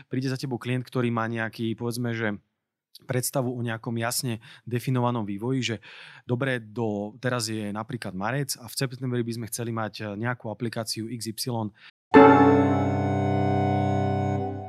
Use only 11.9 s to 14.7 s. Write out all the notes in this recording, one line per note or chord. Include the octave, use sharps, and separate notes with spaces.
G2 C3 C#4 A4 F#5 A5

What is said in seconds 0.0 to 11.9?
príde za tebou klient, ktorý má nejaký, povedzme, že predstavu o nejakom jasne definovanom vývoji, že dobre, do, teraz je napríklad marec a v septembri by sme chceli mať eh, nejakú aplikáciu XY